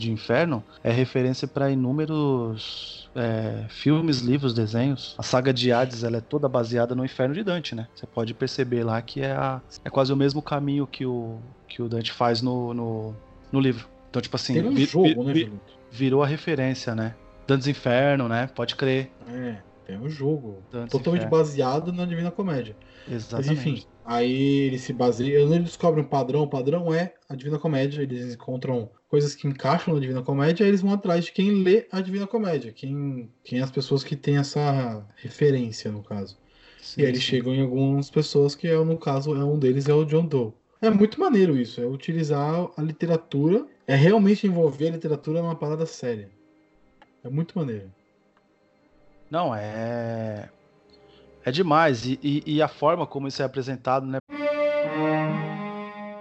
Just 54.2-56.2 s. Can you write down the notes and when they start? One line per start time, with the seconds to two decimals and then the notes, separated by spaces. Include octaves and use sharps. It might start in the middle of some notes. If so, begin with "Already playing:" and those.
54.33 D4
54.88 D#3
55.33 G#3